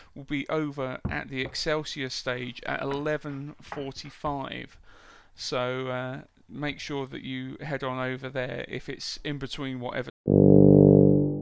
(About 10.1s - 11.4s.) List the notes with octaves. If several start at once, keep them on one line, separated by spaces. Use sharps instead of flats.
G1